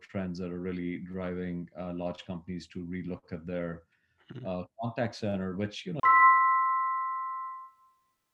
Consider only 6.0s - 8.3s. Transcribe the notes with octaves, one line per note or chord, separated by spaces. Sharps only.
C6 E6 B6